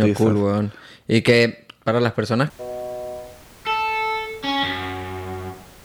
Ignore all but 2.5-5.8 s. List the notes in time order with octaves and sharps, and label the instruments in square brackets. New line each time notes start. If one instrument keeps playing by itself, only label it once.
[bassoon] B2
[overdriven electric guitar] A4
C#4
F#2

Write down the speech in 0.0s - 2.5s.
artistas. cool, weón. Y que para las personas